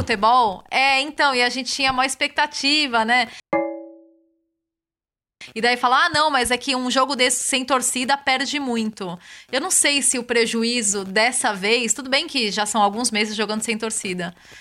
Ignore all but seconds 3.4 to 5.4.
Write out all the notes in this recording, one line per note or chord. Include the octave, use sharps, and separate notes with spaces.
E4 C#5 D5 G#5 D6 C7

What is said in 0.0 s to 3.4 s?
o futebol. É, então, e a gente tinha maior expectativa, né?